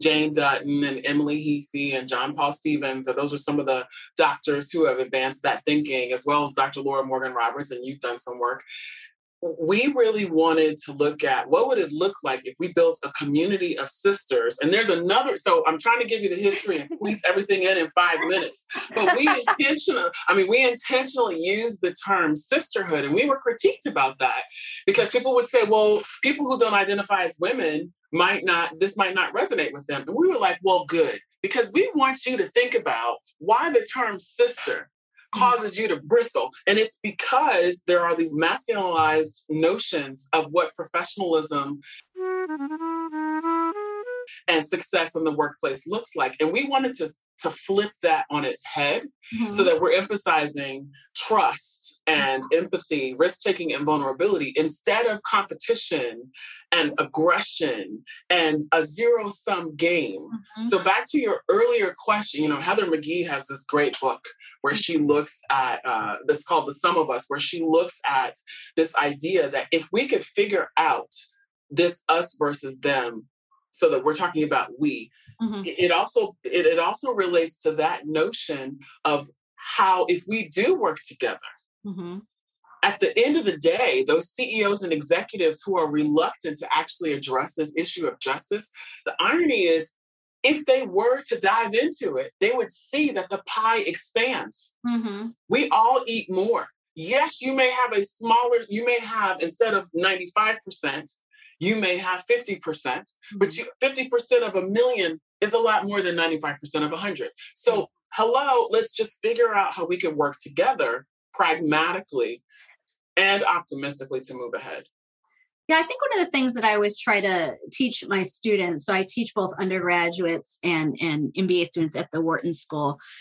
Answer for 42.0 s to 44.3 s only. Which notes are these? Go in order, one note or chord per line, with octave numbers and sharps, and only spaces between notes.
F#4
D#4
C#4
D#4
E4
D#4
E4
G#4
B4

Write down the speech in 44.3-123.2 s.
and success in the workplace looks like. And we wanted to to flip that on its head mm-hmm. so that we're emphasizing trust and empathy, risk taking, and vulnerability instead of competition and aggression and a zero sum game. Mm-hmm. So, back to your earlier question, you know, Heather McGhee has this great book where she mm-hmm. looks at uh, this called The Sum of Us, where she looks at this idea that if we could figure out this us versus them so that we're talking about we mm-hmm. it also it, it also relates to that notion of how if we do work together mm-hmm. at the end of the day those ceos and executives who are reluctant to actually address this issue of justice the irony is if they were to dive into it they would see that the pie expands mm-hmm. we all eat more yes you may have a smaller you may have instead of 95% you may have 50%, but mm-hmm. you, 50% of a million is a lot more than 95% of 100. So, mm-hmm. hello, let's just figure out how we can work together pragmatically and optimistically to move ahead. Yeah, I think one of the things that I always try to teach my students, so I teach both undergraduates and, and MBA students at the Wharton School.